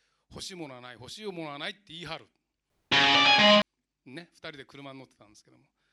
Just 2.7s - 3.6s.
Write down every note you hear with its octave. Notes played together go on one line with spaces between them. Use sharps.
C#3
D5
G#5
G#3